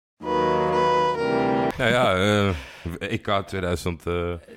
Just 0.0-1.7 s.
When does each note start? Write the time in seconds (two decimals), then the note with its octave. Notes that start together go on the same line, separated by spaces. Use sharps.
0.23 D#2 D#3 F#3 A#3 B4
0.70 B4
1.17 D2 C3 E3 G3 A#4